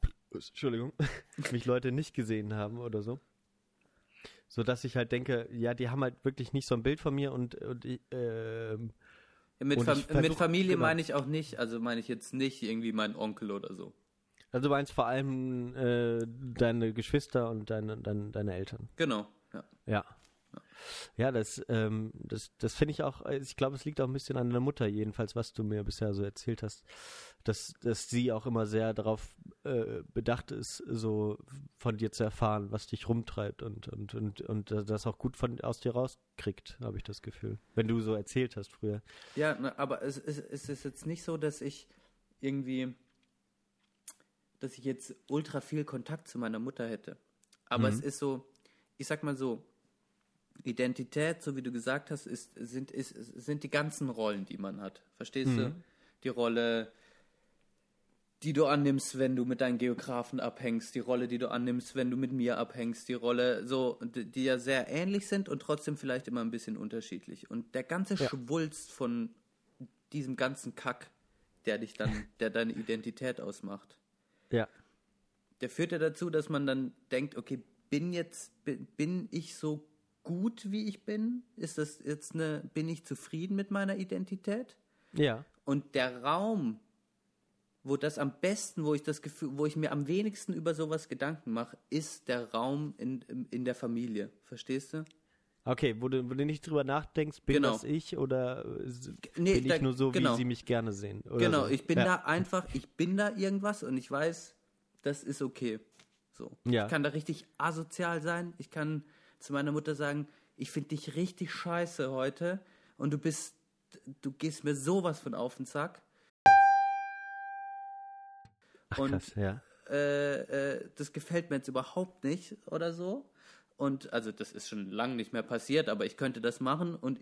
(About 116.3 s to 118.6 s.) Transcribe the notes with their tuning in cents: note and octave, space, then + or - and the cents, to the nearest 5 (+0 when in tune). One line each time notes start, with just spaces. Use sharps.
G5 +10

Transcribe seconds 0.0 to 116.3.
Entschuldigung mich Leute nicht gesehen haben oder so so dass ich halt denke ja die haben halt wirklich nicht so ein Bild von mir und und ich, ähm, mit, und Fam versuch- mit Familie genau. meine ich auch nicht, also meine ich jetzt nicht irgendwie meinen Onkel oder so. Also du meinst vor allem äh, deine Geschwister und deine deine, deine Eltern Genau, ja. Ja. Ja, das, ähm, das, das finde ich auch, also ich glaube, es liegt auch ein bisschen an deiner Mutter, jedenfalls, was du mir bisher so erzählt hast, dass, dass sie auch immer sehr darauf äh, bedacht ist, so von dir zu erfahren, was dich rumtreibt und, und, und, und das auch gut von, aus dir rauskriegt, habe ich das Gefühl. Wenn du so erzählt hast früher. Ja, na, aber es, es, es ist jetzt nicht so, dass ich irgendwie, dass ich jetzt ultra viel Kontakt zu meiner Mutter hätte. Aber es ist so, ich sag mal so, Identität, so wie du gesagt hast, ist, sind, ist, sind die ganzen Rollen, die man hat. Verstehst du? Die Rolle, die du annimmst, wenn du mit deinen Geografen abhängst, die Rolle, die du annimmst, wenn du mit mir abhängst, die Rolle, so, die, die ja sehr ähnlich sind und trotzdem vielleicht immer ein bisschen unterschiedlich. Und der ganze Ja. Schwulst von diesem ganzen Kack, der dich dann, der deine Identität ausmacht, Ja. der führt ja dazu, dass man dann denkt, okay, bin jetzt, bin, ich so gut, wie ich bin? Ist das jetzt eine, bin ich zufrieden mit meiner Identität? Ja. Und der Raum, wo das am besten, wo ich das Gefühl, wo ich mir am wenigsten über sowas Gedanken mache, ist der Raum in, in der Familie. Verstehst du? Okay, wo du, wo du nicht drüber nachdenkst, bin Genau. das ich oder äh, Nee, bin ich da- nur so, genau. wie sie mich gerne sehen? Genau, so. ich bin ja. da einfach, ich bin da irgendwas und ich weiß, das ist okay. So. Ja. Ich kann da richtig asozial sein. Ich kann zu meiner Mutter sagen, ich finde dich richtig scheiße heute und du bist du gehst mir sowas von auf den Sack.